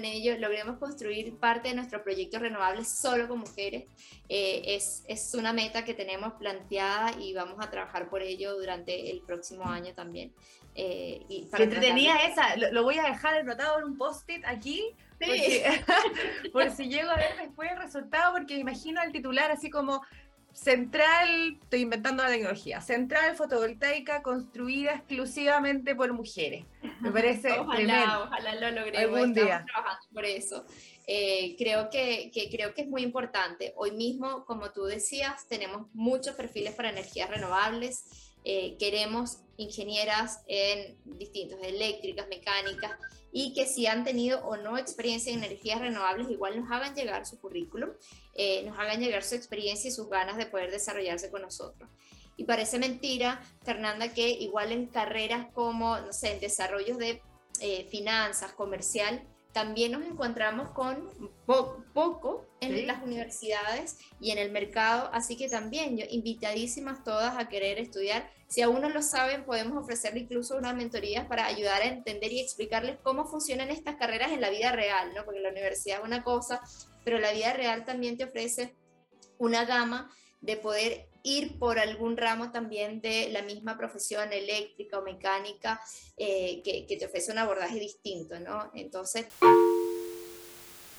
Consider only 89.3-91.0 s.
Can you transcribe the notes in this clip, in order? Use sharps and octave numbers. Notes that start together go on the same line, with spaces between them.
F4 A4 A#5